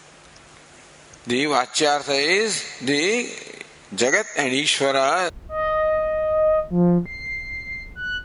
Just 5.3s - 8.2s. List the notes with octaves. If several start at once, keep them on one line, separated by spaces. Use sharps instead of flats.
D#5
F3
C7
F#6